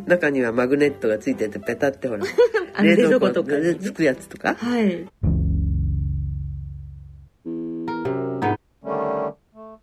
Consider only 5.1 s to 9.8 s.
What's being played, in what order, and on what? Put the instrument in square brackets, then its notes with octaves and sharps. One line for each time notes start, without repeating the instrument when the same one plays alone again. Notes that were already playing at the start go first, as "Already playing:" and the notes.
[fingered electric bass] F#1 C#2 C#3 E3
[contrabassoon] E2
[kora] A#4
[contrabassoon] F#2 [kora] C3
[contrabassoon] A#1 [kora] G#2 B3 D#4
[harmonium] D3 D#3 G3 A3 C#4
A3